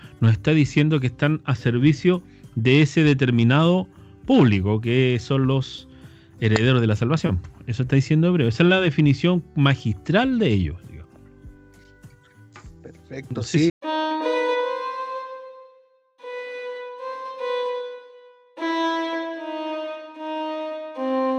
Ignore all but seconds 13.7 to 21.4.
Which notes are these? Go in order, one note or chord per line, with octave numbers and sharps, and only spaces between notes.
D#4
B4
C5
B4
C5
B4
E4
D#4
D#4
C4